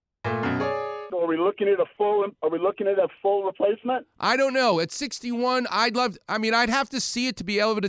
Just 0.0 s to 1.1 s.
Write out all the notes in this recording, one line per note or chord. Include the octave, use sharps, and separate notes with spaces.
A#2 A3
F#2 B2
G#4 C#5 D5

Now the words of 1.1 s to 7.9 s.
So are we looking at a full? Are we looking at a full replacement? I don't know. At 61, I'd love, I mean, I'd have to see it to be able to